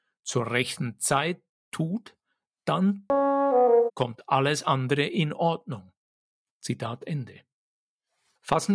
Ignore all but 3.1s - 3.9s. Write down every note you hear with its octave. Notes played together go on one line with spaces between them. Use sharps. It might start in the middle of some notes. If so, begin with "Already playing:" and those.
Already playing: C#4
B3
A#3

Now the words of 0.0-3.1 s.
zur rechten Zeit tut, dann